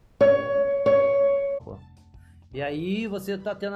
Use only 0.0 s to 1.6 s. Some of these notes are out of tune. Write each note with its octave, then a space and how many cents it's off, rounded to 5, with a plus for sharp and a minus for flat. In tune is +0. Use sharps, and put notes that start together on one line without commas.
C#5 +15
C#5 +10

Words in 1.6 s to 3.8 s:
pô. E aí você tá tendo